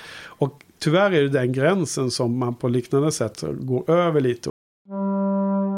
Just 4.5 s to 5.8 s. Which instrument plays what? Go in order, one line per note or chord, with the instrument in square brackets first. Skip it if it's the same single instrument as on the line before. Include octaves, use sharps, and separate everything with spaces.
[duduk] G3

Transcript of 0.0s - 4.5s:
Och tyvärr är det den gränsen som man på liknande sätt går över lite.